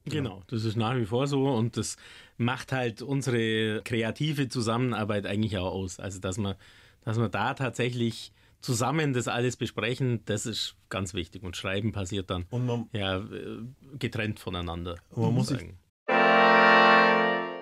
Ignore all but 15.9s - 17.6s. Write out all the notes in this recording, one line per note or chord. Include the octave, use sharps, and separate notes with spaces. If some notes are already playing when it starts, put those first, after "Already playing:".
F3 A3 C4 A4 A#4 D5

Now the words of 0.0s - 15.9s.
Genau, das ist nach wie vor so und das macht halt unsere kreative Zusammenarbeit eigentlich auch aus. Also, dass wir, dass wir da tatsächlich zusammen das alles besprechen, das ist ganz wichtig. Und Schreiben passiert dann man, ja, äh, getrennt voneinander. Man muss sich